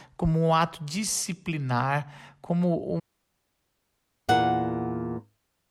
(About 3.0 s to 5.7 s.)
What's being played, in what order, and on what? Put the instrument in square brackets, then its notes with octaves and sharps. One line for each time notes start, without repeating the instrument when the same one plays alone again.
[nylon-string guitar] E2 A#2 A#3 F#5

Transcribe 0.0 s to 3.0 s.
como um ato disciplinar, como um,